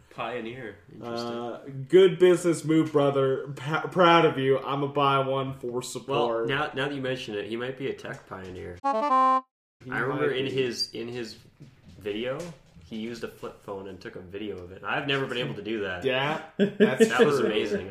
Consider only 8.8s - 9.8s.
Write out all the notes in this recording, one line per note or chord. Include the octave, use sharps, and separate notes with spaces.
C#4
A3
D4
C4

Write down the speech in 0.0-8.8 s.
Pioneer. Interesting. Uh, good business move, brother. P- proud of you. I'm a buy one for well, support. now now that you mention it, he might be a tech pioneer.